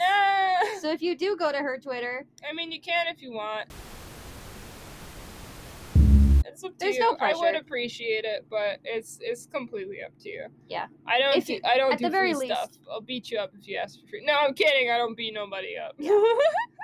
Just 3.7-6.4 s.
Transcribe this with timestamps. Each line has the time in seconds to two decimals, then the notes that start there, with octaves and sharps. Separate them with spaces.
5.95 C#2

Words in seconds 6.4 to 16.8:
It's up to There's you. no I would appreciate it, but it's it's completely up to you. Yeah. I don't. If do, you- I don't at do the very free least- stuff. I'll beat you up if you ask for free. No, I'm kidding. I don't beat nobody up.